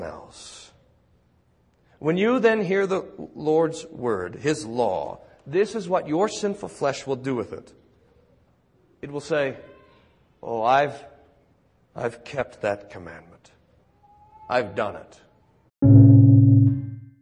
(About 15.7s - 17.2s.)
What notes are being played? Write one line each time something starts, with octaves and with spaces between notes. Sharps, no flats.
A2 C3 C#4